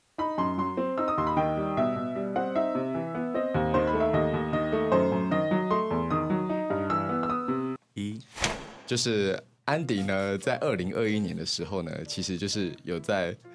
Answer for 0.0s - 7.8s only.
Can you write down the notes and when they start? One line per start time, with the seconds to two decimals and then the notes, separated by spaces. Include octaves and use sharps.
0.18 D#4 B5
0.38 F#2 C6
0.58 F#3 C6
0.77 C4
0.98 D#4 E6
1.08 D#6
1.18 D#2 C6
1.27 B5
1.37 D#3 G5
1.57 G3
1.77 B2 E5
1.96 B2
2.15 G3
2.36 C4 F#5
2.55 D#4 E5
2.75 C3
2.94 E3
3.15 B3
3.34 C4 D#5
3.54 D#2
3.74 D#3 C5
3.87 B5
3.93 A3
4.00 E5
4.13 D#2 D#5
4.34 D#2
4.53 D#3 D#5
4.72 A3
4.92 F#2 C5
5.12 F#2
5.31 D#3 D#5
5.51 F#3
5.71 A3 C6
5.91 E2
6.10 D#3 D#6
6.30 F#3
6.49 D#4
6.70 G2
6.89 E3 E6
7.09 B3
7.23 E6
7.29 B3 D#6
7.48 C3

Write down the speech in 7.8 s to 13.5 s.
一，就是。安迪呢，在二零二一年的时候呢，其实就是有在，